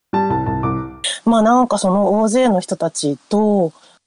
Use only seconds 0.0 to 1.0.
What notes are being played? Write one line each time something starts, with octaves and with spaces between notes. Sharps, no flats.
G3 A5
C2 A5
C2 A5
C2 D6